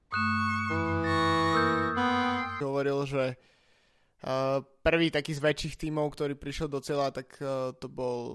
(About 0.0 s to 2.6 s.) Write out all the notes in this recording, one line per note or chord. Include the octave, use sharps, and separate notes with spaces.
G2 A3 C#6 D#6 F#6 E7
F#2 E3 B5
C#6 A6 A#6
A#3 A#4 D#6 E6 G6
B3 G5 C6